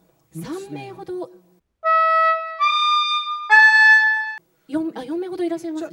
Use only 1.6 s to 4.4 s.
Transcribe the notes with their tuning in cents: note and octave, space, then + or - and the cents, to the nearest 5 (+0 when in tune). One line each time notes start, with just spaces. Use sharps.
E5 -30
D6 +45
A5 -20